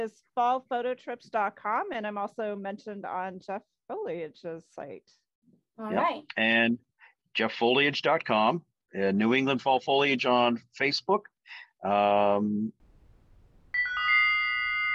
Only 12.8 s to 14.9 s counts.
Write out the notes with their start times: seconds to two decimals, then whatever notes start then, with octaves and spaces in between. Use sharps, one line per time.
13.74 B6
13.86 F#6
13.97 D#6
14.08 C7